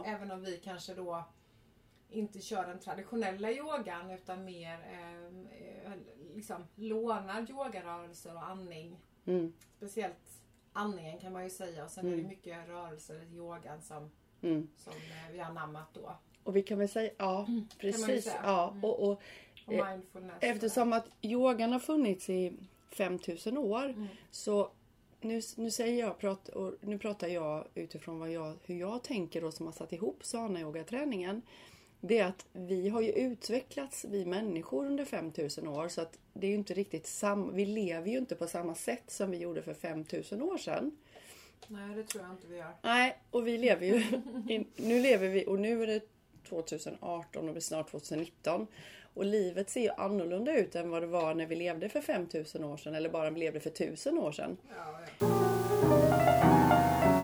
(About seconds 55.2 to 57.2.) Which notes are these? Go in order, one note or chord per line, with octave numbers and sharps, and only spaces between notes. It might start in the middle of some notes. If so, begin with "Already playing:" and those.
A#2 F3 G#4
G4
F#4
F#4
G4
G#4
E2 C3 D#3 G#4
D5
D#5
F5
E5
F5
E2 C3 D#3 F#3 F#5
G#5
A5
F5
C#3 F#3 E5